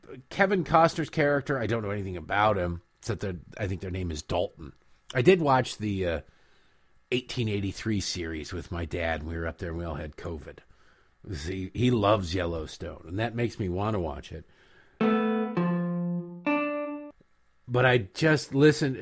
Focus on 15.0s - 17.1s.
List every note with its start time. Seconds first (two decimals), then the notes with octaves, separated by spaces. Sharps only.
15.01 A3 B3
15.57 F3
16.47 D4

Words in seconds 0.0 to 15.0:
Kevin Costner's character. I don't know anything about him, that I think their name is Dalton. I did watch the uh, 1883 series with my dad, we were up there and we all had COVID. See, he loves Yellowstone, and that makes me want to watch it